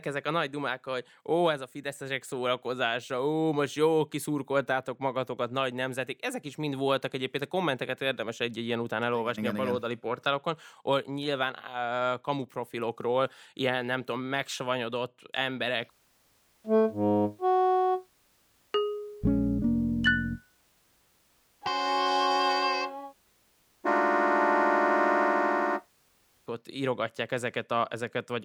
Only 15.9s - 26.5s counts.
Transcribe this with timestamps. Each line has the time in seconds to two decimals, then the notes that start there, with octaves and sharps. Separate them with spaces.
16.67 A3
16.91 G#2
17.41 F#4
18.74 G#4
19.23 A#1 G#3 C#4
19.62 F1 A#3 D4
20.04 F#6 A6 F#7
21.67 C#4 F#4 C5 G#5
23.85 G#3 A3 D4 D#4 F4 F#4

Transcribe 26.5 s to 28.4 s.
ott írogatják ezeket, a, ezeket vagy,